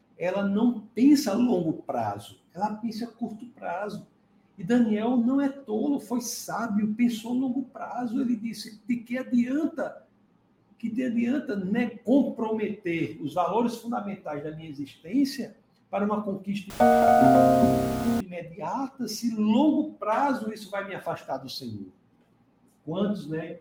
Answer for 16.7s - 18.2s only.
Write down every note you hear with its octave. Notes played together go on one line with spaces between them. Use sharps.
A#3 D#5 F#5
F5
D#5 F#5
C3 F5
C5 D#5
C2
A#3